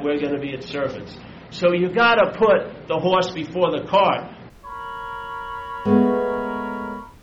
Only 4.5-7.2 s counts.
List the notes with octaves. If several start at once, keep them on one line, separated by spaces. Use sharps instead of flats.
A#4 C#5 B5
G#3 A3 B3